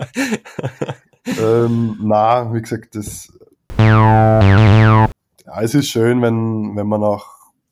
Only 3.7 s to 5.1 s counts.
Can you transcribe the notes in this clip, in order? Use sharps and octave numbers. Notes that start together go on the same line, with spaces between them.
A2
G2
A2
G2
A2